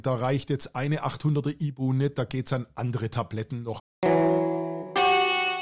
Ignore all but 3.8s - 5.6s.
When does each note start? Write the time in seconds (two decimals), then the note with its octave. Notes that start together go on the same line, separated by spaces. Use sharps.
4.03 E3 F#3
4.96 F#4 G4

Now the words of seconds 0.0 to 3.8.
Da reicht jetzt eine 800er Ibu nicht, da geht's an andere Tabletten noch.